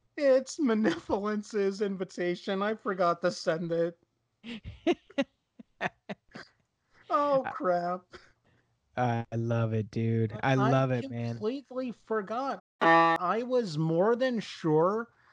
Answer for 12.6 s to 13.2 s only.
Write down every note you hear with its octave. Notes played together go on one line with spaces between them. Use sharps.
E3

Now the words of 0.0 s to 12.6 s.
It's Maleficent's invitation. I forgot to send it. oh crap. I love it, dude. I love it, man. Completely forgot.